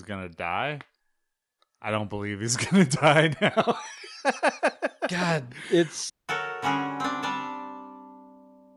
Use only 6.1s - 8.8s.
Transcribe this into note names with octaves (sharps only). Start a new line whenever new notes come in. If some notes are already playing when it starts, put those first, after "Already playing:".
F#4 A4 A#4 C#5
D3 G3 C#4 F#4 G#4
C4 D4
G3 D4 A5